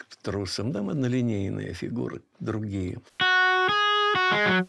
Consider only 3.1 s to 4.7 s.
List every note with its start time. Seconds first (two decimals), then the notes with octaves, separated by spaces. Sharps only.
3.21 F#4
3.69 G#4
4.15 F#4
4.31 G#3
4.46 F#3